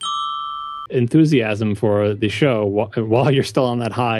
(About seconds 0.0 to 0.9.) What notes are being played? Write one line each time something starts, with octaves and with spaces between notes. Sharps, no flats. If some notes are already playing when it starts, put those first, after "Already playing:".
D6 E6 G7